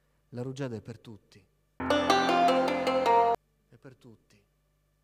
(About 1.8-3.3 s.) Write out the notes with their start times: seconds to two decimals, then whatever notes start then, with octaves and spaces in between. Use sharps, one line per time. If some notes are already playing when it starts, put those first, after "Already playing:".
Already playing: F1 F2 C3
1.90 D4
2.10 G4
2.29 F4
2.48 C4
2.68 D4
2.87 C4
3.06 A#3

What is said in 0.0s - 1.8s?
La rugiada è per tutti,